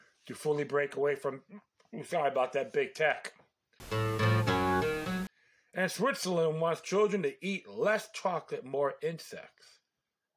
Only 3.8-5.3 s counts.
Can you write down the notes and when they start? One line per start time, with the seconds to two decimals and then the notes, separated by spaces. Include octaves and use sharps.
3.91 A2
4.19 A2 F3
4.47 F#2 F#3 C#4
4.82 D#3
5.06 F#3